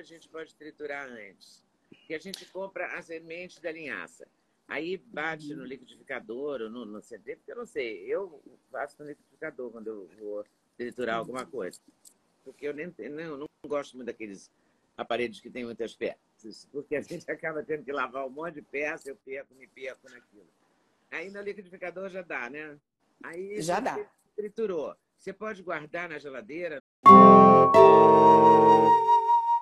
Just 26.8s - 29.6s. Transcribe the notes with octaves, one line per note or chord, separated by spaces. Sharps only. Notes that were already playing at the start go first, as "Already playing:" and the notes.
F2 C3 G3 C4 F5 C#6
A2 D#3 G4 A4 E5 A#5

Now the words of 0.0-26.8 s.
a gente pode triturar antes? Que a gente compra a semente da linhaça. Aí bate uhum. no liquidificador ou no, no CD, porque eu não sei, eu faço no liquidificador quando eu vou triturar alguma coisa. Porque eu nem não, não gosto muito daqueles aparelhos que tem muitas peças, porque a gente acaba tendo que lavar um monte de peça, eu perco, me perco naquilo. Aí no liquidificador já dá, né? Aí já dá. Triturou. Você pode guardar na geladeira,